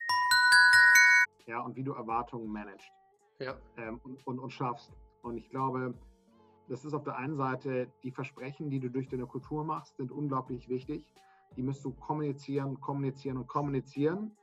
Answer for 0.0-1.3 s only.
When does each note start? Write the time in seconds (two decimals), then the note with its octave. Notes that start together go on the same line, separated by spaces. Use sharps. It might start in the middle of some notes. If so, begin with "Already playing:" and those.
Already playing: A#6
0.09 B5
0.31 F#6
0.52 F#6 G#6
0.73 F#6 A#6
0.95 F#6 C#7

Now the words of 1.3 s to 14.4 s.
ja, und wie du Erwartungen managst ja. Ähm, und, und, und schaffst. Und ich glaube, das ist auf der einen Seite die Versprechen, die du durch deine Kultur machst, sind unglaublich wichtig. Die musst du kommunizieren, kommunizieren und kommunizieren.